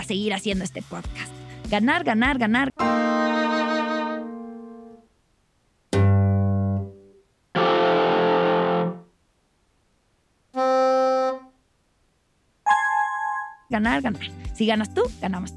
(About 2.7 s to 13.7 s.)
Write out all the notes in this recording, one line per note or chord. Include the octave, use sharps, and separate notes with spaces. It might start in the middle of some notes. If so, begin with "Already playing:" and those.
A3 A#3 D#4 F4 G5 C6 E6
G2
F3 G4 A4
C4
G#5 A5 C6 G#6